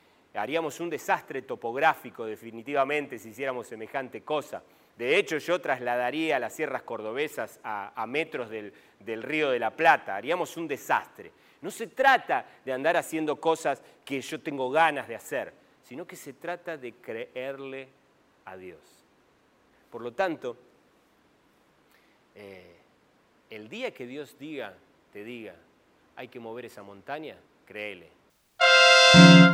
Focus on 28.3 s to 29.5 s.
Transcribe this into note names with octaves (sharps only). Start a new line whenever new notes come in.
C5 E5 F5
D#3 F3 C#4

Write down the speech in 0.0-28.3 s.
Haríamos un desastre topográfico definitivamente si hiciéramos semejante cosa. De hecho, yo trasladaría las sierras cordobesas a, metros del, río de la Plata. Haríamos un desastre. No se trata de andar haciendo cosas que yo tengo ganas de hacer, sino que se trata de creerle a Dios. Por lo tanto, eh, el día que Dios diga, te diga, hay que mover esa montaña, créele,